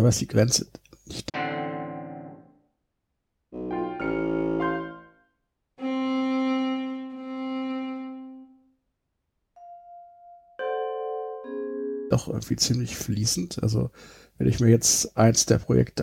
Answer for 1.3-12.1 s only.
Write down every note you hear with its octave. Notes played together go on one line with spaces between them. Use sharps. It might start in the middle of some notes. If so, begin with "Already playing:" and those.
A1 A2 D3 C4 C5 F#5
B1
F4 G5
A1 F6 C#7
F5 C6 G6
C4
C4
F5
A4 C5 D5 F#5
B3 C#4 G#4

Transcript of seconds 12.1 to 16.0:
doch irgendwie ziemlich fließend? Also, wenn ich mir jetzt eins der Projekte